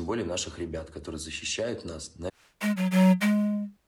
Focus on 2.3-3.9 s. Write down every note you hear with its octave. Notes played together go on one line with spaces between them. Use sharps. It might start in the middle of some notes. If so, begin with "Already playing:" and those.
G#3
F#3
F#3
G#3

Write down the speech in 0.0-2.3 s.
более наших ребят, которые защищают нас на